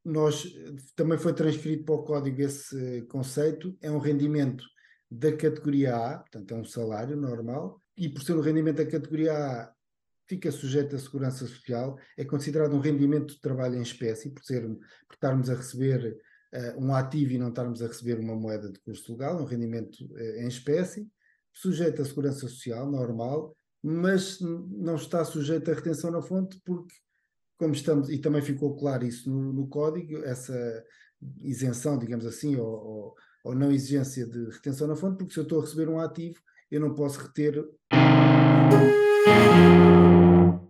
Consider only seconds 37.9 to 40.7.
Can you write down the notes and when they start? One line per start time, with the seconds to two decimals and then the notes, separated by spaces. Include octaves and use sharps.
37.93 C3 D#3
38.71 G#4
39.27 A#2 G#3
39.51 F#2 F3